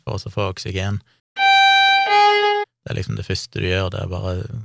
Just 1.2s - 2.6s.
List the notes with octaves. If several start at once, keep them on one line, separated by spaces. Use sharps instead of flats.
G5
G#4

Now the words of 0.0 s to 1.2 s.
for å få oksygen.